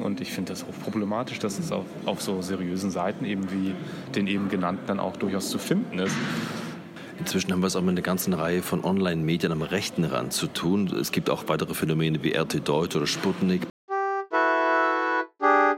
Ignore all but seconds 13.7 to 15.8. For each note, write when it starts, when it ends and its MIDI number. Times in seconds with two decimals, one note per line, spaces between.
13.90 14.20 67
14.33 15.20 64
14.33 15.20 66
14.33 15.20 69
14.33 15.20 71
14.33 15.20 76
15.42 15.71 62
15.42 15.71 67
15.42 15.71 68